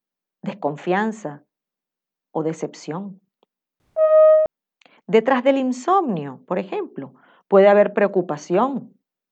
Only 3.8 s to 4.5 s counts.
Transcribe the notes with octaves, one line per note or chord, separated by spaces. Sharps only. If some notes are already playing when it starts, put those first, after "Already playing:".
D#5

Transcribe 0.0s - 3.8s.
desconfianza o decepción.